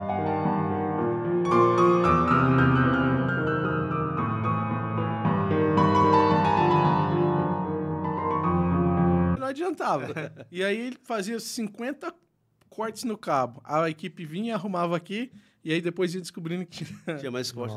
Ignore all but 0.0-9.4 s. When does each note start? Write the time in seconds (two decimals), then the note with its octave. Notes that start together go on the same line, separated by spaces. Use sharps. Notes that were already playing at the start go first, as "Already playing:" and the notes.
Already playing: G2 D#5 F5
0.09 F#5 G#5
0.18 D#3
0.26 G5 A5
0.45 G2
0.71 D#3
0.98 A#2
1.25 F3
1.45 C#6
1.51 A#2 C6 D6
1.78 F3 C#6 D#6
2.04 E2 D6 E6
2.28 E6
2.31 C3 E3 D#6 F6
2.58 E2 F6 G6
2.75 E6 F#6
2.85 C3 E3
2.93 F6 G6
3.11 F#2
3.28 F6 G6
3.37 D#3
3.47 E6 F#6
3.64 F#2 D#6 F6
3.91 D#3 D6 E6
4.17 A2 C#6 D#6
4.44 E3 C#6 D#6
4.71 A2
4.97 E3
5.25 G2
5.51 D#3
5.77 G2 B5 C#6
5.95 B5 C#6
6.04 D#3
6.13 A5 B5
6.31 G2 A5 B5
6.44 G#5 A#5
6.57 D3 F3 A5 B5
6.71 A5 B5
6.84 G2 G#5 A#5
7.11 D3 F3
7.38 F#2
7.65 D#3
7.90 F#2
8.04 A5 B5
8.17 D#3 A#5 C6
8.31 B5 C#6
8.44 F2 C#6 D#6
8.71 C#3 F3
8.97 F2